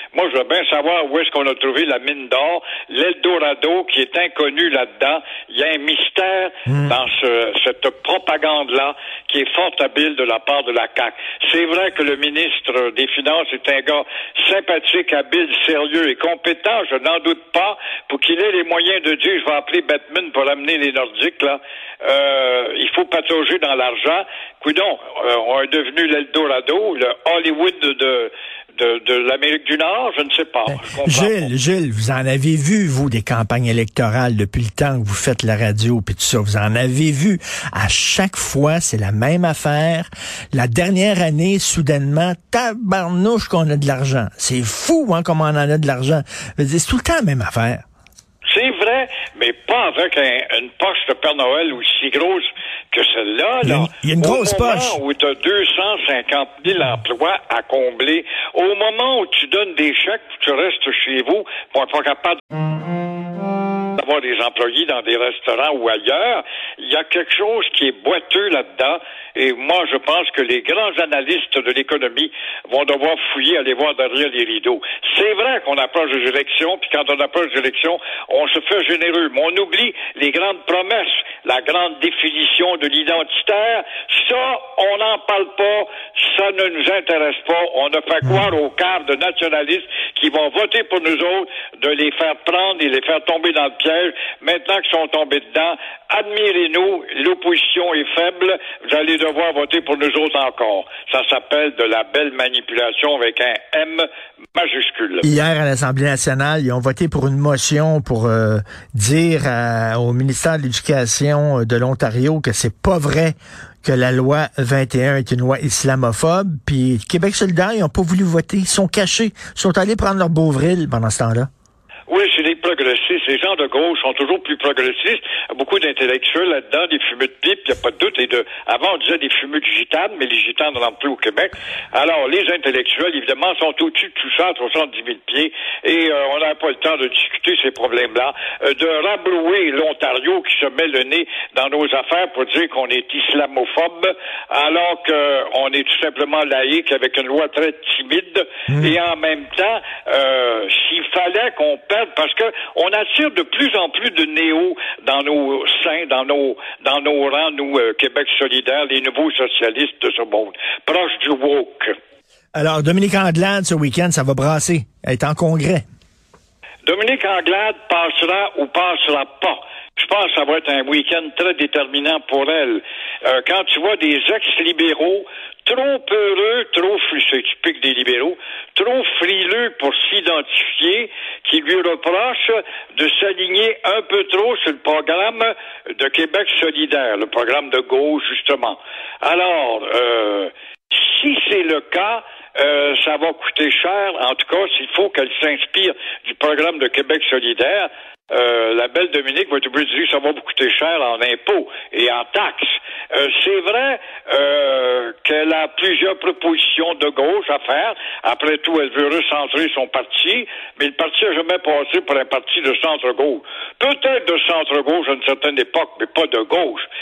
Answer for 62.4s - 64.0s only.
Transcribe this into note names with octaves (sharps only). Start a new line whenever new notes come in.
D#3
F3
G3